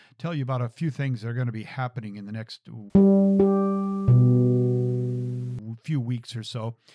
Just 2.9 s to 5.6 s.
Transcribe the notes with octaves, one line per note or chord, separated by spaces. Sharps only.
G3
G4
B2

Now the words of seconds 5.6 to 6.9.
few weeks or so.